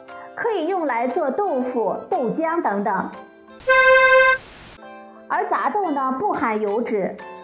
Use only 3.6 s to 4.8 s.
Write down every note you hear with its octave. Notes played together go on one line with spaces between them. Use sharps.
C5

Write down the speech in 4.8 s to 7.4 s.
而杂豆呢，不含油脂，